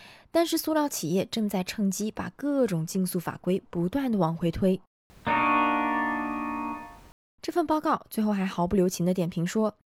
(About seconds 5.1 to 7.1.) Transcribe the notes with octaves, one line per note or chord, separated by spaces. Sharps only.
A#3 D4 D#4 F#4 A#4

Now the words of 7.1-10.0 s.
这份报告最后还毫不留情的点评说。